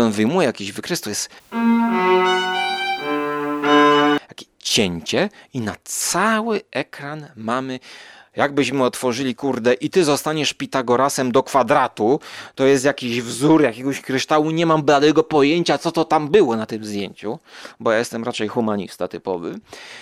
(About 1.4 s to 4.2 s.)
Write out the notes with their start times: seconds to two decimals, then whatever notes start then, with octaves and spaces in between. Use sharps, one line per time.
1.53 A#3
1.91 F#3
2.25 F#5
2.56 G5
3.00 D3
3.62 D3 F#5